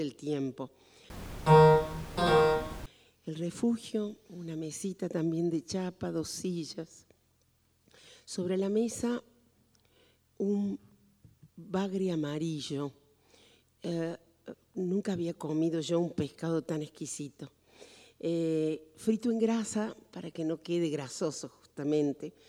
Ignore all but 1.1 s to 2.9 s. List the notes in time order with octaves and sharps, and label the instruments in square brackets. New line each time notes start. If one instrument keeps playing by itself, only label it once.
[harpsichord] D#3
F3
D#3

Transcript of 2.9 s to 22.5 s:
El refugio, una mesita también de chapa, dos sillas. Sobre la mesa un bagre amarillo. Eh, nunca había comido yo un pescado tan exquisito. Eh, frito en grasa para que no quede grasoso justamente,